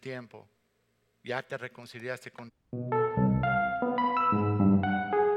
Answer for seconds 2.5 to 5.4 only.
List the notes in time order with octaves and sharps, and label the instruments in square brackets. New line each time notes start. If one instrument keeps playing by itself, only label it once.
[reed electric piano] B2
A4
C2
F5
B3
B5
E6
G#2
G2
F#5
G#4